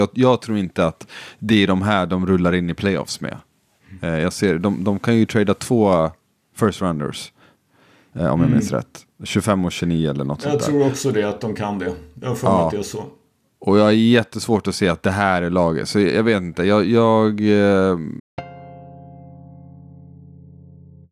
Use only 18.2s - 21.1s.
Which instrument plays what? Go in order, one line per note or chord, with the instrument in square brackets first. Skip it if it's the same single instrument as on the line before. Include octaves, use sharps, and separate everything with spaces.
[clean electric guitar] F2 C#3 C5 F5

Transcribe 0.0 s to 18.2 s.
Jag, jag tror inte att det är de här de rullar in i playoffs med. Eh, jag ser, de, de kan ju trada två first rounders. Eh, om jag minns rätt. 25 och 29 eller något Jag sånt där. tror också det, att de kan det. Jag har för mig Ja. att det är så. Och jag har jättesvårt att se att det här är laget. Så jag vet inte, jag, jag eh,